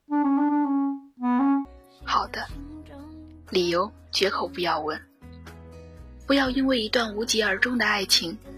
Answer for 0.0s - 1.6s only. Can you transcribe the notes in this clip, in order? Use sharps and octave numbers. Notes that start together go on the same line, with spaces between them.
D4
C#4
D4
D4
C#4
B3
C#4